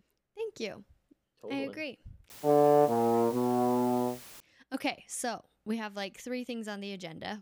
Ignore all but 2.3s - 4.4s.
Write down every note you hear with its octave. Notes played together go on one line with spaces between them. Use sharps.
D3
A#2
B2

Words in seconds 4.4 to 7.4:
Okay, so we have like three things on the agenda.